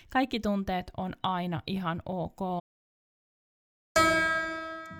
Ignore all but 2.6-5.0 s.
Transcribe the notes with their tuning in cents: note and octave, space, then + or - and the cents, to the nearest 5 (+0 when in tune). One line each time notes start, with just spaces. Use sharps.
E4 -35